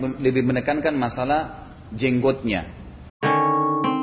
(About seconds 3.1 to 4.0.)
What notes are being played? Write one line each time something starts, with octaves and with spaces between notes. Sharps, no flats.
D3 D#3 C#4 C#6
C4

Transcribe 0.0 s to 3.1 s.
lebih menekankan masalah jenggotnya.